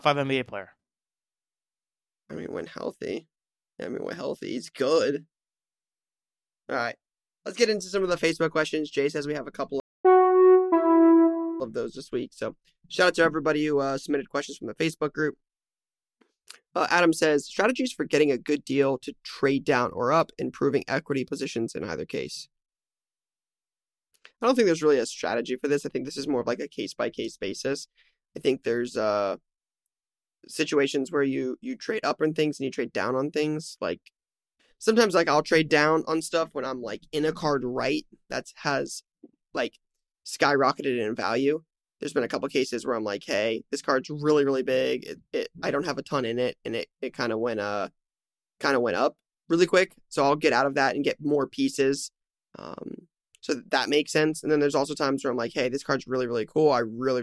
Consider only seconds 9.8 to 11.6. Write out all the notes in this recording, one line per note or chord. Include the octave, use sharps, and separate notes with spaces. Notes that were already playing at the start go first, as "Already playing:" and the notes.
F#4
E4